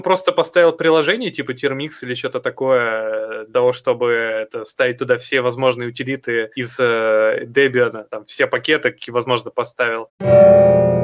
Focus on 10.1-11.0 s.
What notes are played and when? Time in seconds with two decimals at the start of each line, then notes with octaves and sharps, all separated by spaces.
10.20 G3
10.24 B2
10.27 F2
10.30 G#3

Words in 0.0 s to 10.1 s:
просто поставил приложение типа Termix или что-то такое, для того, чтобы это, ставить туда все возможные утилиты из э, Debian, там все пакеты, какие возможно, поставил.